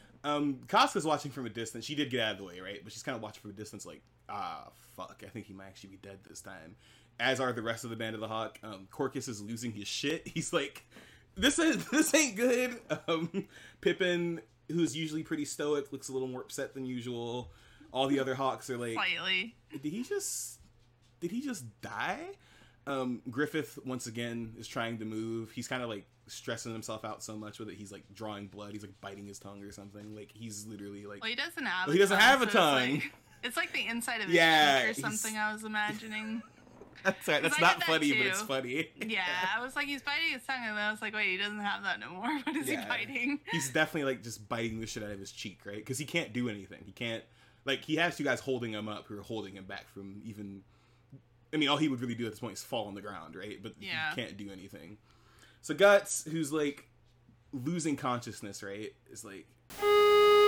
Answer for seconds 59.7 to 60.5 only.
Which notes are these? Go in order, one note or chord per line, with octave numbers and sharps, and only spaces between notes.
G#4